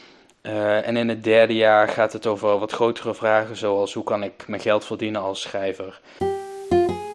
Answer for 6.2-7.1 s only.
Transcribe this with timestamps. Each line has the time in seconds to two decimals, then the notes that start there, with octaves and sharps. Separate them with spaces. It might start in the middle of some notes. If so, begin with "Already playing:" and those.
6.21 G4
6.71 F4
6.89 G#4